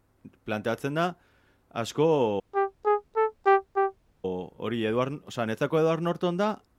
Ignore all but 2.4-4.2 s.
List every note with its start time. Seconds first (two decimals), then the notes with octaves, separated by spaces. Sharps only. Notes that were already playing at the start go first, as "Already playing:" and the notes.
2.55 G4
2.85 G#4
3.16 A4
3.46 G4
3.76 G4